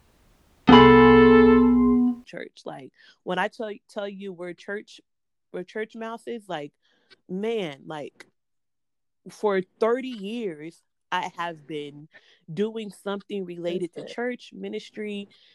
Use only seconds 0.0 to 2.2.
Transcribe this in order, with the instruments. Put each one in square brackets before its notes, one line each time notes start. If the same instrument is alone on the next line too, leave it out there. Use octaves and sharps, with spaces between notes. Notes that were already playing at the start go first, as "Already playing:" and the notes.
[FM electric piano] C2 G#4 C6 [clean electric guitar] B3 B5 [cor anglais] A4